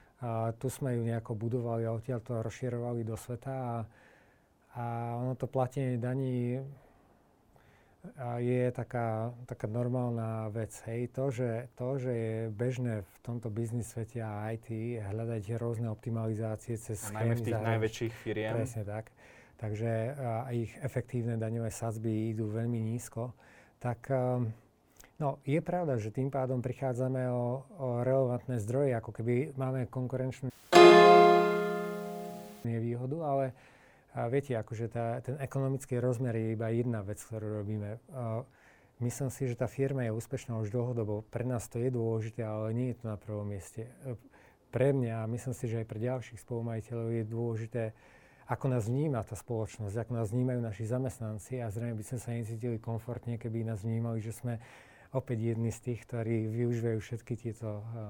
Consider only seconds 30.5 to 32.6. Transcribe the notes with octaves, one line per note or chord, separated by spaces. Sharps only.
F3 G#3 F4 F5